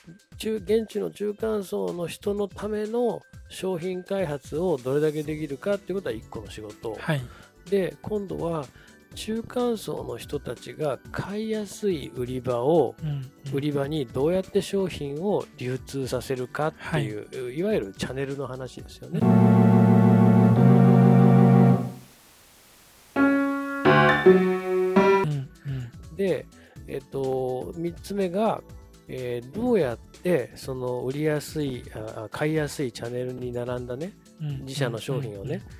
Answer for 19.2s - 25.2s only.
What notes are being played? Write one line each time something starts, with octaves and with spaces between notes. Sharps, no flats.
A#2 F#3 A3
C3 F#3 G3 A#3
C#4
D2
A6
F#3
G3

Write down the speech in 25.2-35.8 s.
うんうん、で、えっと、3つ目が、えー、どうやってその売りやすいあ買いやすいチャンネルに並んだね、自社の商品をね、